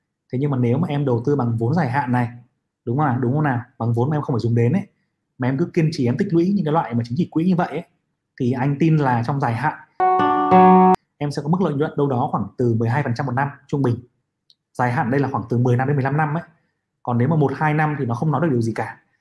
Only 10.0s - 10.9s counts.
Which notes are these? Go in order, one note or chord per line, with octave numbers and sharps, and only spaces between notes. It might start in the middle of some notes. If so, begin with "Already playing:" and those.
Already playing: F#3 F#4
D4
F#3